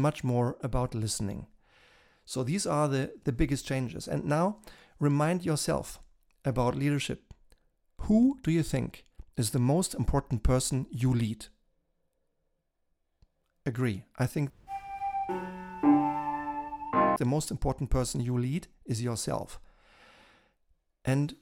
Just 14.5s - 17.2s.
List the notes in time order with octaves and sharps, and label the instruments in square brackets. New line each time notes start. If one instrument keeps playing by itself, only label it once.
[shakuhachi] G5
[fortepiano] F#3 [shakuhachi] A5
[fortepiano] D3 [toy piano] D4 G5
[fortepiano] C2 D#4 F4 [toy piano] C6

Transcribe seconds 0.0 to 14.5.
much more about listening. So these are the, the biggest changes. And now remind yourself about leadership. Who do you think is the most important person you lead? Agree. I think